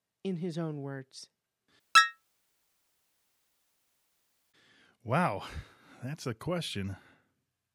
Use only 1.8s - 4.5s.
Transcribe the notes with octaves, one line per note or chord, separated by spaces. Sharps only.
E6 G#6 A#6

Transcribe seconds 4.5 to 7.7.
Wow, that's a question.